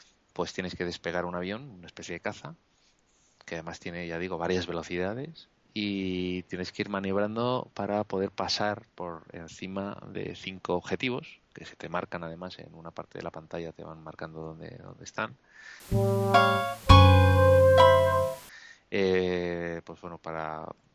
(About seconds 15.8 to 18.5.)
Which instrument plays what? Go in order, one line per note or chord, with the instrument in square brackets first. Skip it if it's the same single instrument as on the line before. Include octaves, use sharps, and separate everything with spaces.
[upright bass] A2 [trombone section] G3
[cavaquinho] C#5 F5
[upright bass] F#2 D3 [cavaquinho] B4 G#5 C#6 [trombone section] C5
[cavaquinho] E5 B5